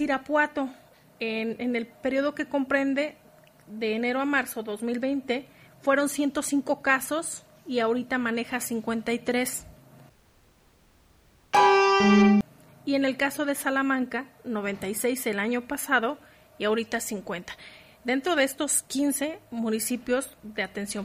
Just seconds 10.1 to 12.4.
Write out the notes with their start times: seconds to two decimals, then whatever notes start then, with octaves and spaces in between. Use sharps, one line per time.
11.54 G4 G#5 B5
12.00 G#3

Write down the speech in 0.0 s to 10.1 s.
Irapuato. En, en, el periodo que comprende de enero a marzo 2020 fueron 105 casos y ahorita maneja 53.